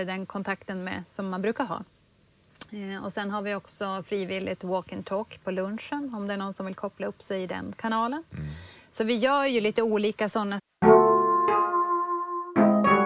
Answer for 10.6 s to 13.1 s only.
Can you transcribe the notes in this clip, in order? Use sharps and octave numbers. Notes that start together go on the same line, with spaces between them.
F#3 A3 F4 F#4
G#4
G#3 C4 E4 D#5
G3 F#4 C#5